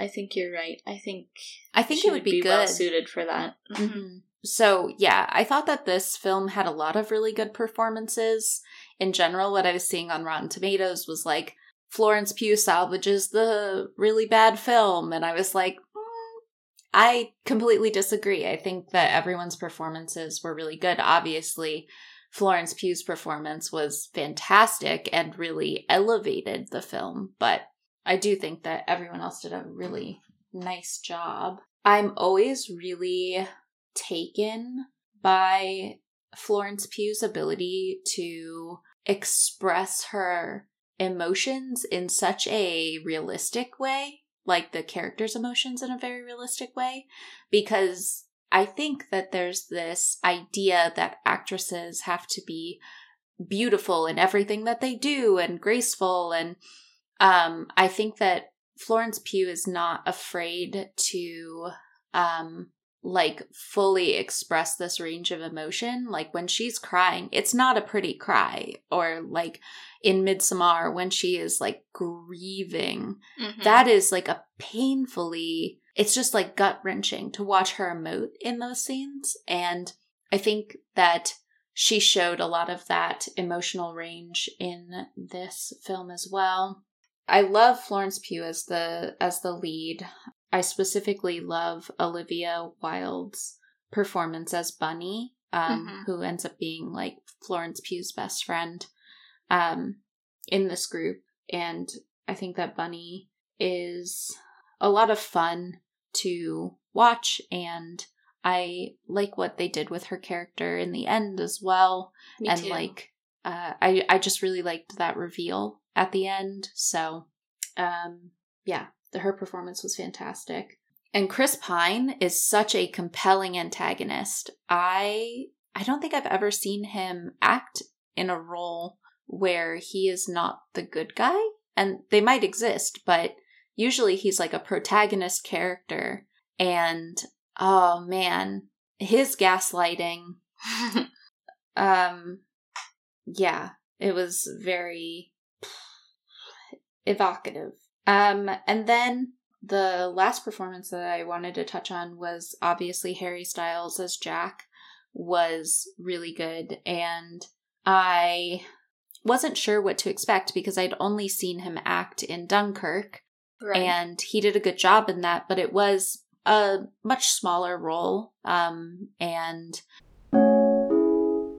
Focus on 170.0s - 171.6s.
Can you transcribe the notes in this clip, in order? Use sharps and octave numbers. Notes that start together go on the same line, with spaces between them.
A3 C#4 F#4 C#5 F#5
C#4 E4 G#4